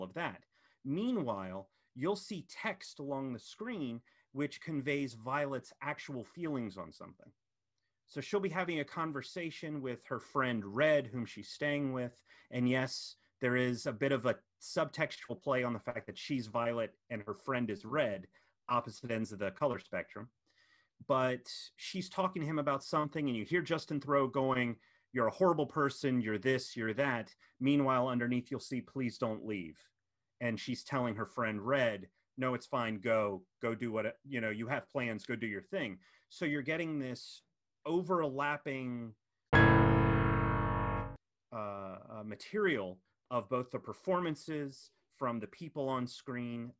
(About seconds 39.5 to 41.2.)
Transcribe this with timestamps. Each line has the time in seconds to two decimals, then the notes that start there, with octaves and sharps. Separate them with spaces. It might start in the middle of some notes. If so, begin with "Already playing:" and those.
39.53 F#1 A2 G#6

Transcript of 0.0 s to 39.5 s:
of that. Meanwhile, you'll see text along the screen which conveys Violet's actual feelings on something. So she'll be having a conversation with her friend Red, whom she's staying with. And yes, there is a bit of a subtextual play on the fact that she's Violet and her friend is Red, opposite ends of the color spectrum. But she's talking to him about something, and you hear Justin Theroux going, You're a horrible person, you're this, you're that. Meanwhile, underneath, you'll see, Please don't leave. And she's telling her friend Red, No, it's fine, go, go do what, you know, you have plans, go do your thing. So you're getting this overlapping